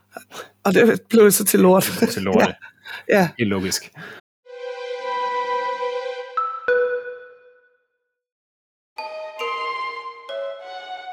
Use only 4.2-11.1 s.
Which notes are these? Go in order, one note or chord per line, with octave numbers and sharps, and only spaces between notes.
B4 C5 G5
B5
E6
B4
D#5 A5
A#4 C6 D7 F7
C#5 E5
F#5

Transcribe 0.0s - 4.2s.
og det blev så til lort. Til lort, ja. ja. Helt logisk.